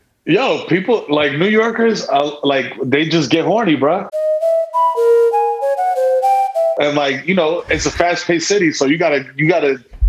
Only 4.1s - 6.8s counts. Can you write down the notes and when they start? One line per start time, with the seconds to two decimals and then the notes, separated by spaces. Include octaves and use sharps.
4.13 D#5
4.41 E5
4.74 B5
4.96 A#4
5.32 G#5
5.61 C#5
5.77 F#5
5.96 C5
6.22 G5
6.55 E5